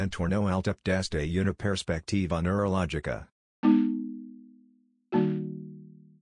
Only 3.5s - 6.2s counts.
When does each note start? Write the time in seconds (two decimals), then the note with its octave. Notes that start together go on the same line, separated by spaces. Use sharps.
3.63 G#3 B3 D#4
5.12 D#3 G3 A#3 D#4 F#4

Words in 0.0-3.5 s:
en torno al TEP desde una perspectiva neurológica.